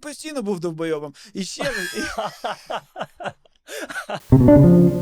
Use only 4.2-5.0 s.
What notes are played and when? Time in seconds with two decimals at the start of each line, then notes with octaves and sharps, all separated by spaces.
4.32 C3
4.40 B2
4.48 D4
4.56 C#3
4.64 F3